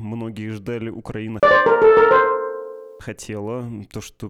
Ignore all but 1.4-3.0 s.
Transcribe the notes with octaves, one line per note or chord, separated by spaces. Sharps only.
D5
C5
A#4
A4
A#4
C5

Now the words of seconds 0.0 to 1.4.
многие ждали, Украина